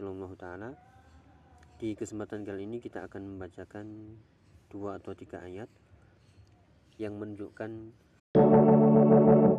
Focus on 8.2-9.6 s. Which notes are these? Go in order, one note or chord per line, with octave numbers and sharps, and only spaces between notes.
D3 F#3 A3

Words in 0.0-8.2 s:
Allah taala di kesempatan kali ini kita akan membacakan dua atau tiga ayat yang menunjukkan